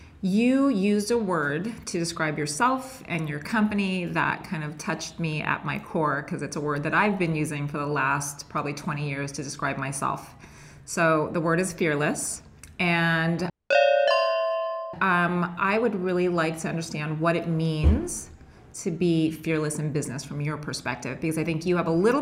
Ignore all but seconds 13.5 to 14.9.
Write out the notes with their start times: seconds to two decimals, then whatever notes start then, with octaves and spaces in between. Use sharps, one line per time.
13.70 C#5 D5 F5
14.07 E5 C6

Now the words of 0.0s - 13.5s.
you used a word to describe yourself and your company that kind of touched me at my core because it's a word that I've been using for the last probably 20 years to describe myself. So, the word is fearless. And